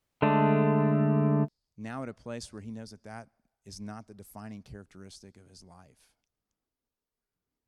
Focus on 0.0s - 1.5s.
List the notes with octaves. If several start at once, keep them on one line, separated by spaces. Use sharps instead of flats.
D3 G#3 A3 D4